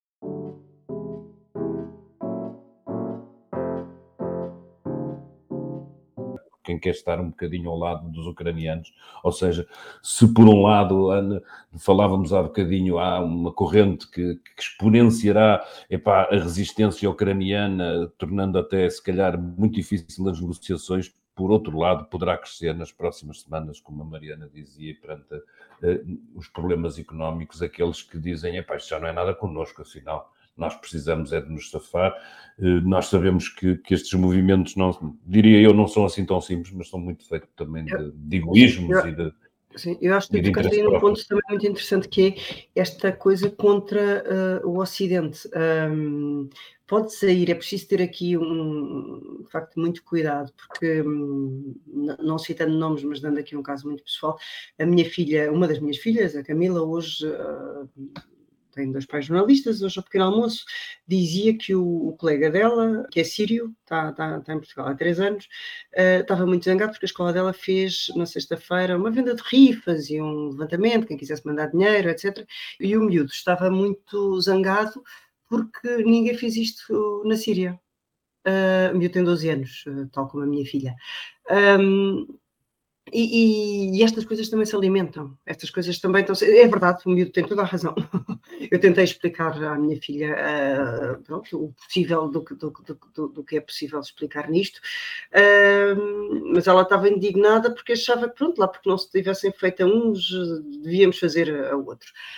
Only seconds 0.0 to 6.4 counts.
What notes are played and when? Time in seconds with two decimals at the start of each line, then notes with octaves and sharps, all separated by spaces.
0.22 G2 D3 F#3 A3
0.89 E2 C3 E3 G#3
1.55 E2 C3 E3 G#3
2.21 A#2 F#3 A3 C#4 E4
2.86 A#2 F#3 A3 C#4 E4
3.53 F2 C3 F3 A3 C4
4.19 F2 C3 F3 A3 C4
4.85 D#2 C#3 F3
5.50 D#2 C#3 F3
6.17 B2 G3 C4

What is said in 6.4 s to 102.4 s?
Sim quem quer estar um bocadinho ao lado dos ucranianos. Ou seja, se por um lado, Ana, falávamos há bocadinho, há uma corrente que, que exponenciará epá, a resistência ucraniana, tornando até, se calhar, muito difícil as negociações, por outro lado, poderá crescer nas próximas semanas, como a Mariana dizia, perante uh, os problemas económicos, aqueles que dizem, epá, isto já não é nada connosco, afinal, nós precisamos é de nos safar. Uh, nós sabemos que, que, estes movimentos, não, diria eu, não são assim tão simples, mas são muito feitos também de, de egoísmos eu, e de... Sim, eu acho que tu tocaste num ponto também muito interessante que é esta coisa contra uh, o Ocidente. Um, pode sair, é preciso ter aqui um, de facto, muito cuidado, porque, hum, não citando nomes, mas dando aqui um caso muito pessoal, a minha filha, uma das minhas filhas, a Camila, hoje uh, tem dois pais jornalistas, hoje ao pequeno almoço, dizia que o, o colega dela, que é sírio, está, está, está, em Portugal há três anos, uh, estava muito zangado porque a escola dela fez, na sexta-feira, uma venda de rifas e um levantamento, quem quisesse mandar dinheiro, etc. E o miúdo estava muito zangado porque ninguém fez isto na Síria. Uh, o meu tem 12 anos, uh, tal como a minha filha. Um, e, e, e, estas coisas também se alimentam. Estas coisas também estão. É verdade, o miúdo tem toda a razão. Eu tentei explicar à minha filha uh, pronto, o possível do, do, do, do, que é possível explicar nisto, uh, mas ela estava indignada porque achava que, pronto, lá porque não se tivessem feito a uns, devíamos fazer a outro.